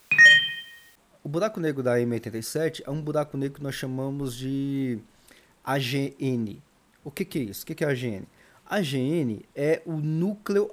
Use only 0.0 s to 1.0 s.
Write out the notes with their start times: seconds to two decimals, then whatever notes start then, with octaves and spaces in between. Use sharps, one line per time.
0.11 D#7
0.18 A#6
0.25 G7